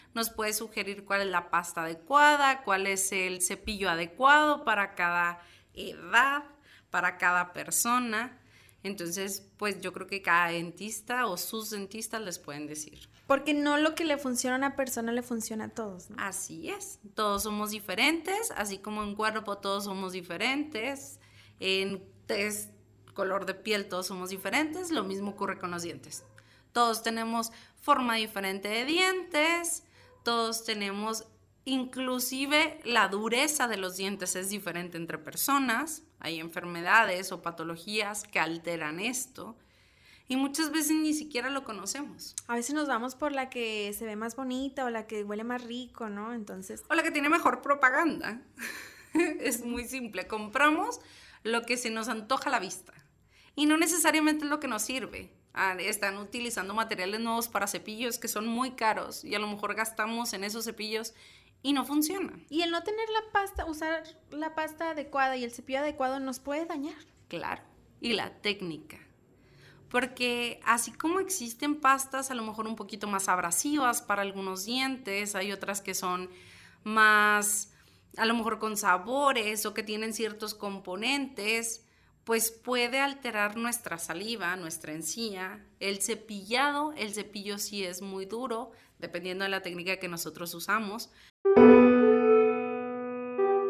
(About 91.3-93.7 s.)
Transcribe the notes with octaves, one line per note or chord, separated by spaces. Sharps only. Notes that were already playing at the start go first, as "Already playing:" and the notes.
G4
B3 A4
A4
G4